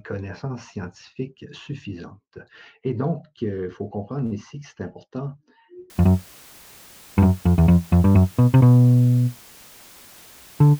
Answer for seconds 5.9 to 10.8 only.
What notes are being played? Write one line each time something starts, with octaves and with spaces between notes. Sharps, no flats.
F2
F#2
G2
F#2
F2
E2
F2
F2
G2
F#2
B2
C3
B2
D3